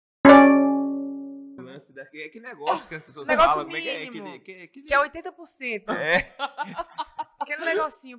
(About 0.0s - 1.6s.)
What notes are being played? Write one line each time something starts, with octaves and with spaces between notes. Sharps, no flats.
C#4 D5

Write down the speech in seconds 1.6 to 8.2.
O né? lance daqui é aquele negócio que as pessoas Negócio falam. como é que é? mínimo. Aquele, aquele, aquele- Que é 80%. É. Aquele negocinho